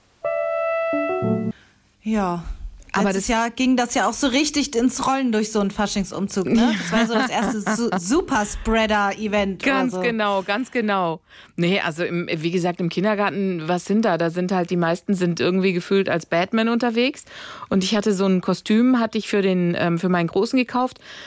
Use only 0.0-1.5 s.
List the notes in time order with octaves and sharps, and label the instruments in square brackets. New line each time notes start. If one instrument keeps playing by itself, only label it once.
[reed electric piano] D5 [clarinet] E5
[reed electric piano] D4
F#4
A#2 F#3 A3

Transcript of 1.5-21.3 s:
Ja, aber Letztes das Jahr ging das ja auch so richtig ins Rollen durch so einen Faschingsumzug. Ne? Das war so das erste Superspreader-Event. Ganz so. genau, ganz genau. Nee, also im, wie gesagt, im Kindergarten, was sind da? Da sind halt die meisten sind irgendwie gefühlt als Batman unterwegs. Und ich hatte so ein Kostüm, hatte ich für den ähm, für meinen Großen gekauft,